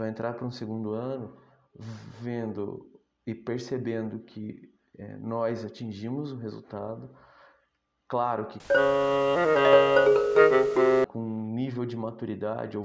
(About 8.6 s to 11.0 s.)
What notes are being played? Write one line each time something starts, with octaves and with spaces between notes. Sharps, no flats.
C#5
C#3 C5
F3
D#3
C#3 C#5
D#5
A#4 C#5
C5
G#4
A#4
D#3 G#4
C3
C3 F#4